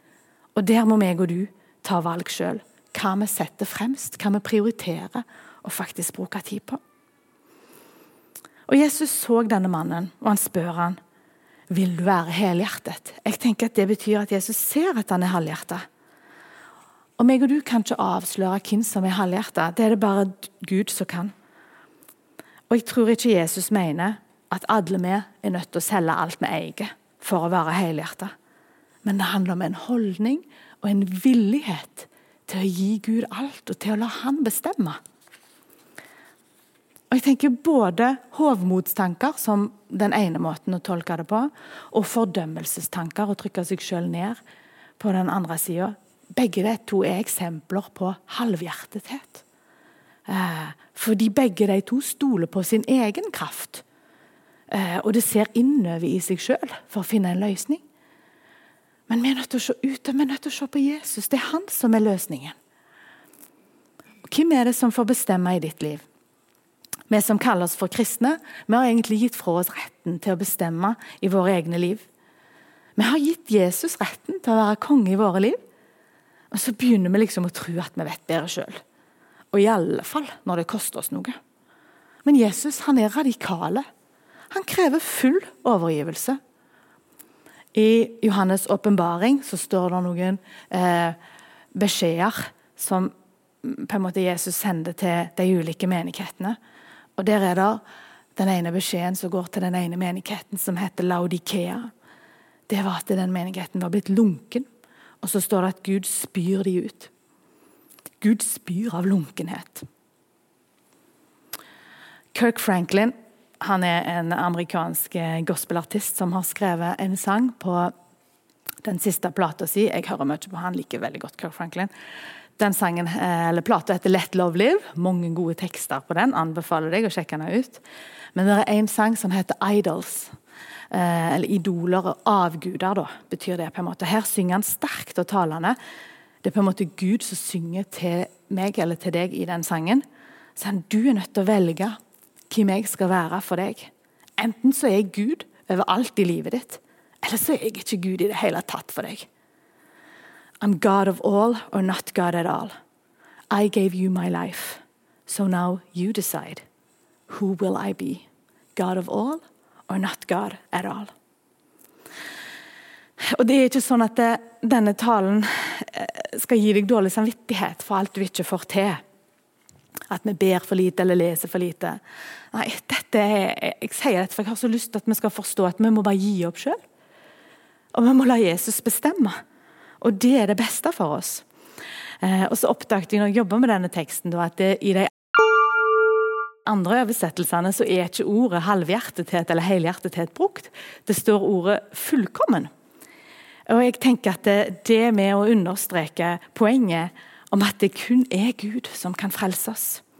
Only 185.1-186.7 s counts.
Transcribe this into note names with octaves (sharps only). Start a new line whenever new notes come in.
A4 D6 F6